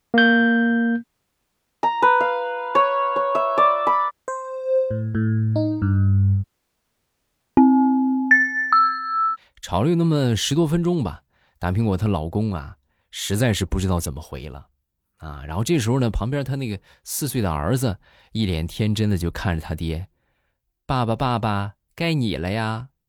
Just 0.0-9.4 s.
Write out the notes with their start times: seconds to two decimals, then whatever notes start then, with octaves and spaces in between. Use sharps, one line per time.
0.14 A#3 G6
1.83 A#5
2.02 B4
2.20 F5
2.75 C#5
3.16 C#5
3.35 E5
3.58 D5
3.87 B5
4.28 C5
4.91 A2
5.15 A2
5.56 D#4
5.82 G2
7.57 C4
8.31 A6
8.72 E6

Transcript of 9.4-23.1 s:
吵了有那么十多分钟吧。大苹果她老公啊，实在是不知道怎么回了啊。然后这时候呢，旁边他那个四岁的儿子一脸天真的就看着他爹。爸爸，爸爸，该你了呀！